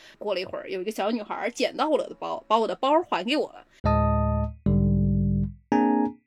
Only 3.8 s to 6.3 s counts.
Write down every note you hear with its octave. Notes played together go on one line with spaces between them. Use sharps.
D2 A2 G#3 D#5 A5 D#6
B1 G#2 D3 G3
A#3 C4 D4 G#4 G#5 A#5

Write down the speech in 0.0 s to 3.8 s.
过了一会儿，有一个小女孩捡到了我的包，把我的包还给我了。